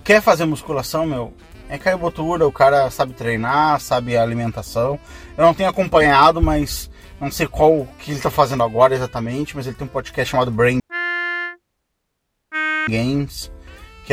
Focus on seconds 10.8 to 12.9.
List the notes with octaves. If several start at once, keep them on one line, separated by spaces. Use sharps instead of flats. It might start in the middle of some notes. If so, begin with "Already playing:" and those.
F4
D#4